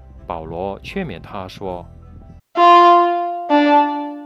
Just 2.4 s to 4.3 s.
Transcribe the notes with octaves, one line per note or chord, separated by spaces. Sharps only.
F4
D4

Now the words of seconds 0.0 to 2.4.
保罗劝勉他说